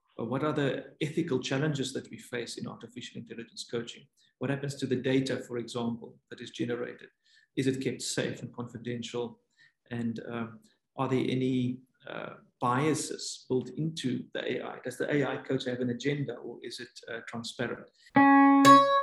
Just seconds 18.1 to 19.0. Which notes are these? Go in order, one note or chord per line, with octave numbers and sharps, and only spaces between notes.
C#4
C#5